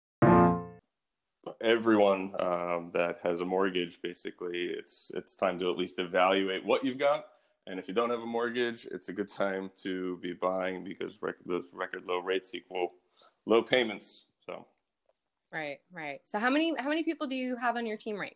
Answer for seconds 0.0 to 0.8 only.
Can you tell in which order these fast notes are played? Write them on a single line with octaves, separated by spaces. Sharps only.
A#2 F3 F2